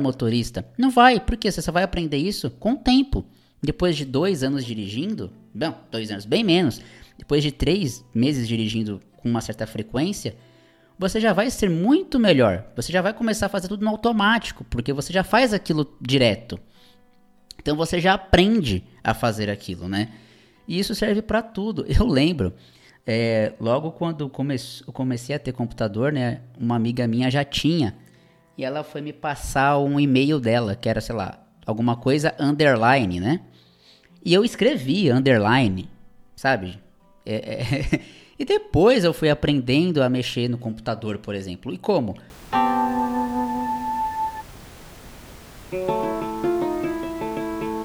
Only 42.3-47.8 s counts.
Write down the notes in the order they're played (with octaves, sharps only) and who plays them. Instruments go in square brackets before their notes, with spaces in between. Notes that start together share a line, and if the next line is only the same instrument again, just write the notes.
[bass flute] B3 [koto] C4 G4 [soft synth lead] A5
[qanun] F#3
A3
E4
A3
F4
D#4
E4
E5
A3
E4
A3